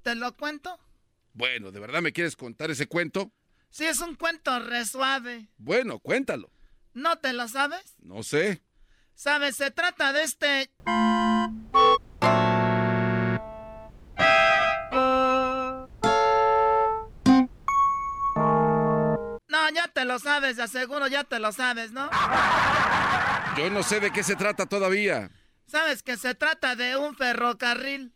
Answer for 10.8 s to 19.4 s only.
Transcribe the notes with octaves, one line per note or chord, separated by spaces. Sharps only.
A3 F4 B5 G6
C4 A4 B4 C#6
A#2 F#3 A3 C4 D4
E5 F5 G5 D#6 G6 G#6
C4 E6
A4 C#5 F5
C4 F#5
C#6
D#3 G#3 A3 A#4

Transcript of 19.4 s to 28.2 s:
No, ya te lo sabes, de seguro ya te lo sabes, ¿no? Yo no sé de qué se trata todavía. ¿Sabes que se trata de un ferrocarril?